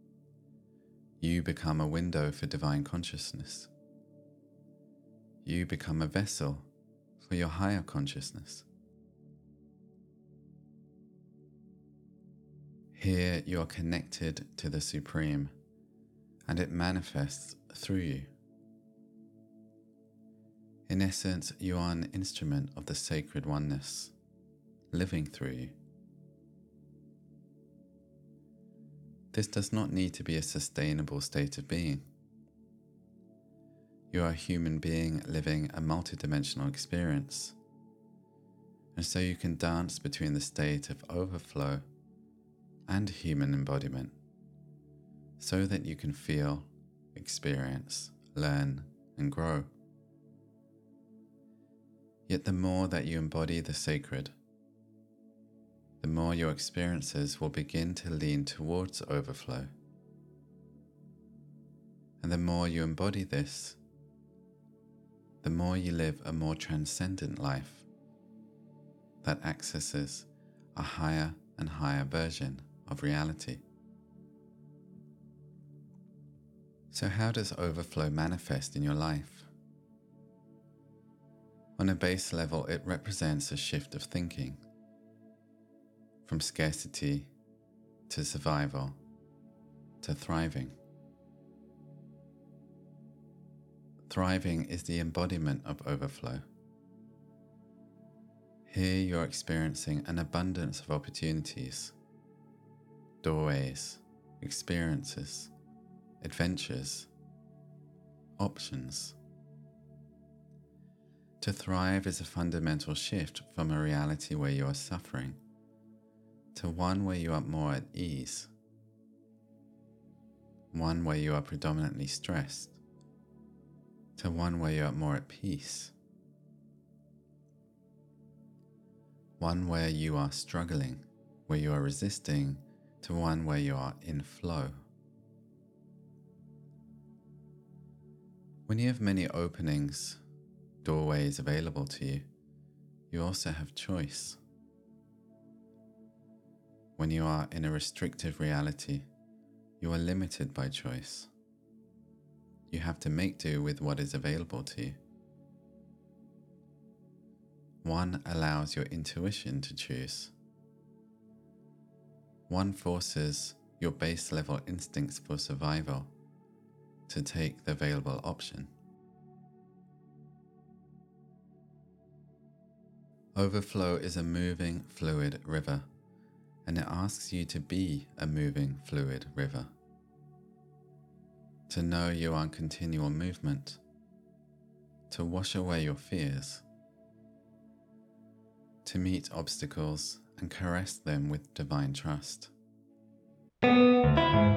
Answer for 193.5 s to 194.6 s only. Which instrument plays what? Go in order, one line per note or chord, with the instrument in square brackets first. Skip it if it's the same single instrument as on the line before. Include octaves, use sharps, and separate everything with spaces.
[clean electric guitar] B3
D2
E4
G#2